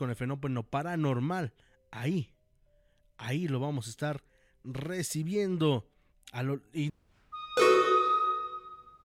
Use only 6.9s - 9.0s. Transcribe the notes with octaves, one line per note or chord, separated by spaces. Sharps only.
D#6
F#4 A4 B4